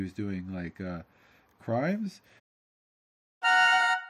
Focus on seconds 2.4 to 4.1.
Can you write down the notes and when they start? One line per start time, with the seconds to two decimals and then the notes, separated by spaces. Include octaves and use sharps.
3.44 F#5 A#5 F6